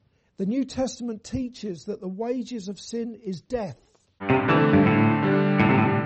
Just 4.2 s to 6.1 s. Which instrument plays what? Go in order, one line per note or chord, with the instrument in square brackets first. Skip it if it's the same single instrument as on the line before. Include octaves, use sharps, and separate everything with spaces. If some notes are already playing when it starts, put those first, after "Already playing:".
Already playing: [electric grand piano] G2 G3
[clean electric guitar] C3
[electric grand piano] D3 A3 C4 [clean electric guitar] E3
[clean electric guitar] G2
A2
[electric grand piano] D3 G3 D4
[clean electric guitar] A2
C3
A2